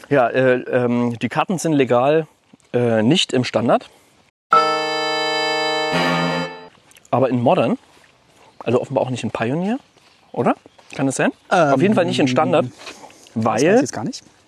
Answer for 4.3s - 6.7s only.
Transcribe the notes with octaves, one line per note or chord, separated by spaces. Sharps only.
D#3 A4 E6
E2 F3 A#4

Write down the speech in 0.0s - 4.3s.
Ja, äh, ähm, die Karten sind legal äh, nicht im Standard,